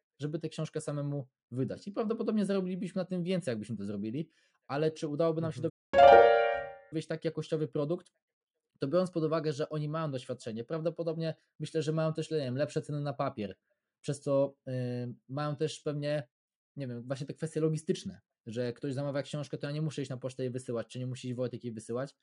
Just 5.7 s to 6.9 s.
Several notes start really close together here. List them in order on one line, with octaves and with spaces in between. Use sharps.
C#5 F5 D5 G5 A#4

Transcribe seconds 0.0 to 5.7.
żeby tę książkę samemu wydać. I prawdopodobnie zarobilibyśmy na tym więcej, jakbyśmy to zrobili, ale czy udałoby nam się Mhm.